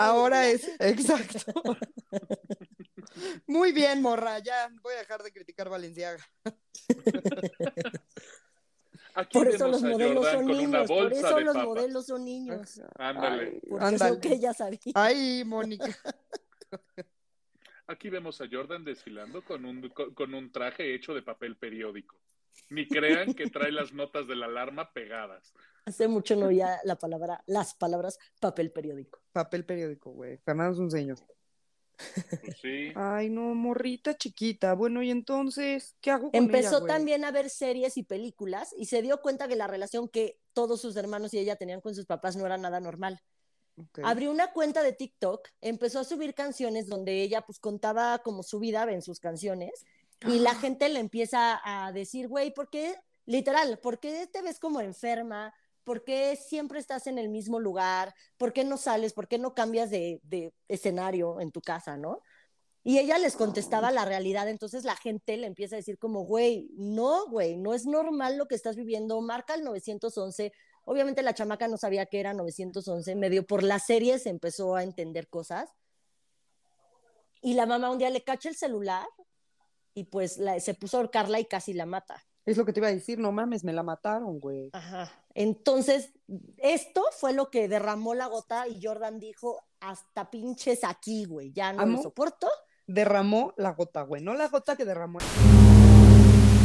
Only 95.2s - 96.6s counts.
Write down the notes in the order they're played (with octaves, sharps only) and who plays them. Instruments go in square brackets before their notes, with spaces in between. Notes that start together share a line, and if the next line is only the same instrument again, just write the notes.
[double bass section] C2 G#2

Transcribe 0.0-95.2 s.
Ahora es, exacto. Muy bien, morra, ya voy a dejar de criticar Valenciaga. Aquí Por eso los modelos Jordan son niños. Por eso los papas. modelos son niños. Ándale. Ay, es lo que ella sabía. Ay, Mónica. Aquí vemos a Jordan desfilando con un, con un traje hecho de papel periódico. Ni crean que trae las notas de la alarma pegadas. Hace mucho no oía la palabra, las palabras papel periódico. Papel periódico, güey. Fernando es un señor. Pues sí. Ay, no, morrita chiquita. Bueno, y entonces, ¿qué hago con Empezó ella, también a ver series y películas y se dio cuenta que la relación que todos sus hermanos y ella tenían con sus papás no era nada normal. Abrió una cuenta de TikTok, empezó a subir canciones donde ella pues contaba como su vida en sus canciones y la gente le empieza a decir, güey, ¿por qué? Literal, ¿por qué te ves como enferma? ¿Por qué siempre estás en el mismo lugar? ¿Por qué no sales? ¿Por qué no cambias de, de escenario en tu casa, no? Y ella les contestaba la realidad, entonces la gente le empieza a decir como, güey, no, güey, no es normal lo que estás viviendo, marca el 911. Obviamente la chamaca no sabía que era 911, medio por la serie se empezó a entender cosas. Y la mamá un día le cacha el celular y pues la- se puso a ahorcarla y casi la mata. Es lo que te iba a decir, no mames, me la mataron, güey. Ajá. Entonces, esto fue lo que derramó la gota y Jordan dijo, hasta pinches aquí, güey, ya no Amo. lo soporto. Derramó la gota, güey. No la gota que derramó